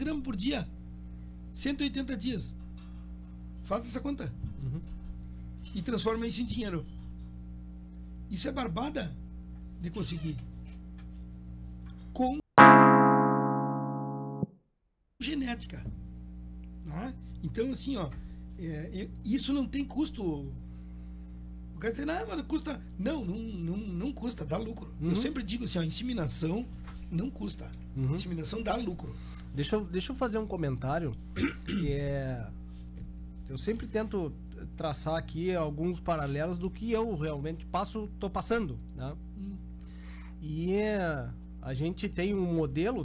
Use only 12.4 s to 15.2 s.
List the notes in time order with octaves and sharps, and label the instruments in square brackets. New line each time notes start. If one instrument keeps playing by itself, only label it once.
[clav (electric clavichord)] C#3 G#3 C4 E4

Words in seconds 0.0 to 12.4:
gramas por dia. 180 dias. Faz essa conta. Uhum. E transforma isso em dinheiro. Isso é barbada de conseguir. Com